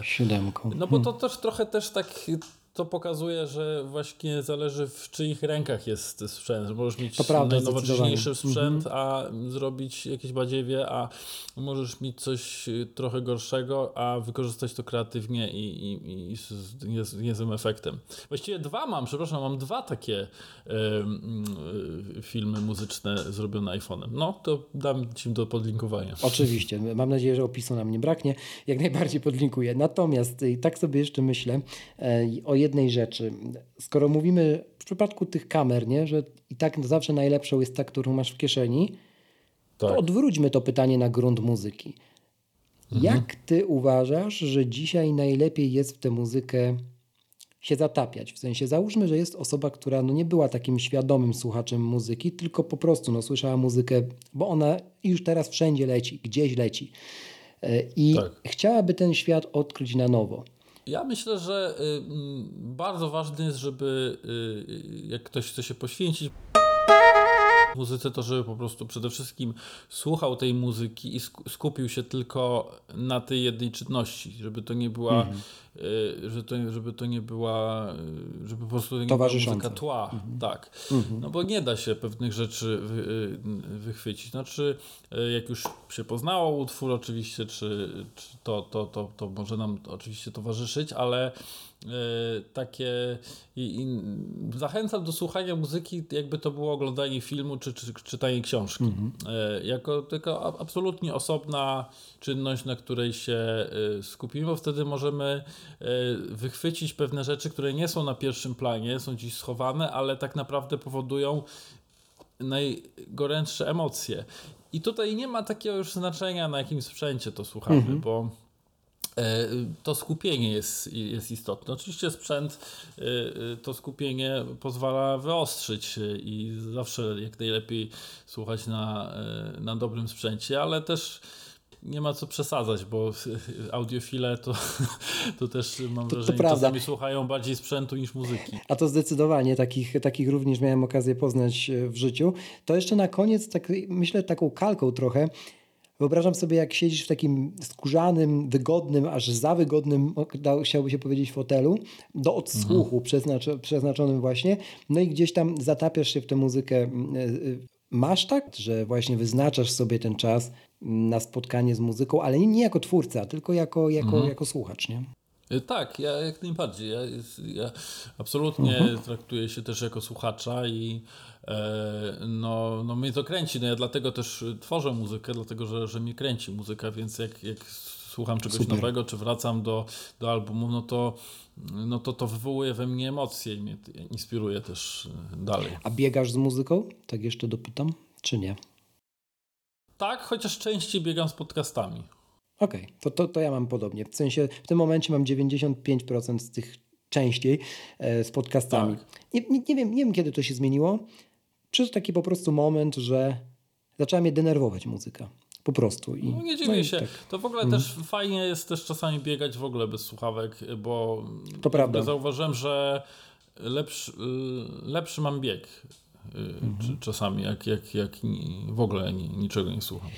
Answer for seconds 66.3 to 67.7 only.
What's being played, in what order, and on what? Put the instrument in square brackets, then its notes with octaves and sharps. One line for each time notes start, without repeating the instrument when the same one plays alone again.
[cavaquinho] D#5
[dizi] G#4 [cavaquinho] E5
[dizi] A#4
G#4
A#4
G#4
A#4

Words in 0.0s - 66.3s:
Siódemką. No bo to hmm. też trochę też tak to pokazuje, że właśnie zależy w czyich rękach jest sprzęt. Możesz mieć prawda, najnowocześniejszy sprzęt, mhm. a zrobić jakieś badziewie, a możesz mieć coś trochę gorszego, a wykorzystać to kreatywnie i, i, i z niezłym efektem. Właściwie dwa mam, przepraszam, mam dwa takie y, filmy muzyczne zrobione iPhone'em. No, to dam Ci do podlinkowania. Oczywiście. Mam nadzieję, że opisu nam nie braknie. Jak najbardziej podlinkuję. Natomiast y, tak sobie jeszcze myślę e, o jednej rzeczy. Skoro mówimy w przypadku tych kamer, nie, że i tak zawsze najlepszą jest ta, którą masz w kieszeni, tak. to odwróćmy to pytanie na grunt muzyki. Mhm. Jak ty uważasz, że dzisiaj najlepiej jest w tę muzykę się zatapiać? W sensie załóżmy, że jest osoba, która no nie była takim świadomym słuchaczem muzyki, tylko po prostu no, słyszała muzykę, bo ona już teraz wszędzie leci, gdzieś leci. E, I tak. chciałaby ten świat odkryć na nowo. Ja myślę, że y, mm, bardzo ważne jest, żeby y, jak ktoś chce się poświęcić